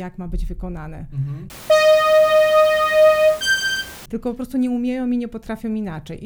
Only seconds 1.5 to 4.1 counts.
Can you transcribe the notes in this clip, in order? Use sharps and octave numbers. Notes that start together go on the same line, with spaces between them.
D#5
G6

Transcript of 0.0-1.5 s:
jak ma być wykonane. Mhm.